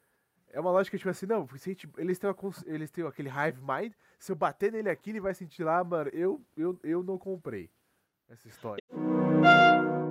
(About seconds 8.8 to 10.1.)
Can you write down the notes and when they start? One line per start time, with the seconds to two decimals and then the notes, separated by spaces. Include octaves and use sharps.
8.93 D#3 F#3 B3
9.45 F5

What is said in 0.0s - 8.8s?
É uma lógica tipo assim, não, se a gente- eles, têm uma eles têm aquele hive mind, se eu bater nele aqui, ele vai sentir lá, mano, eu, eu, eu não comprei essa história.